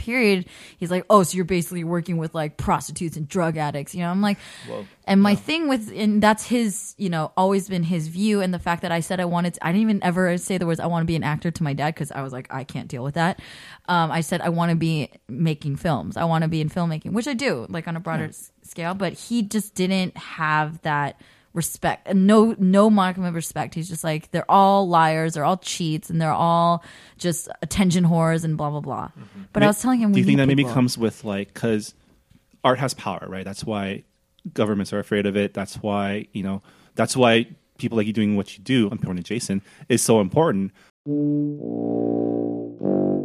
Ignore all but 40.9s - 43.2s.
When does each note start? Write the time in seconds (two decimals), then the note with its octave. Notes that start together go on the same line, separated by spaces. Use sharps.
41.07 D3
41.60 A#1
42.80 G1